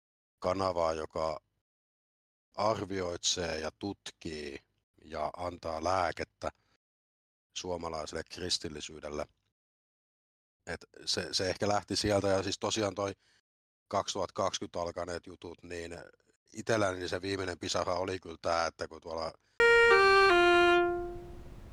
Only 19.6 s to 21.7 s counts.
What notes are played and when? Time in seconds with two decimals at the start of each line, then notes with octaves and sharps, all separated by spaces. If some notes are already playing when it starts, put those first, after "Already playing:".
Already playing: A#4
19.91 G4
20.29 F4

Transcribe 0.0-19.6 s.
kanavaa, joka arvioitsee ja tutkii ja antaa lääkettä suomalaiselle kristillisyydelle. Et se, se ehkä lähti sieltä ja siis tosiaan toi 2020 alkaneet jutut, niin itselläni se viimeinen pisara oli kyllä tämä, että kun tuolla